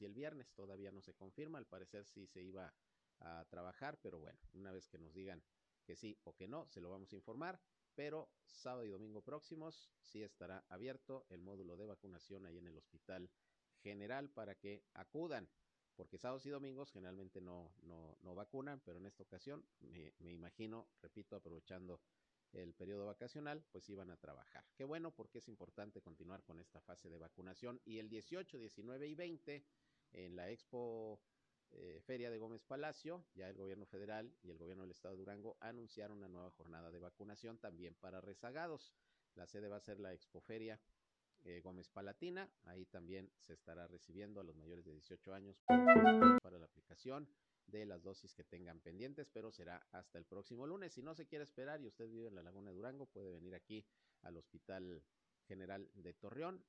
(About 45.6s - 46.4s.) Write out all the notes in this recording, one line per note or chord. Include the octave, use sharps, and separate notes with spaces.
B3 F#5
E5
A3
F#5
B3 E6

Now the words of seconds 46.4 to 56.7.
para la aplicación de las dosis que tengan pendientes, pero será hasta el próximo lunes. Si no se quiere esperar y usted vive en la Laguna de Durango, puede venir aquí al Hospital General de Torreón,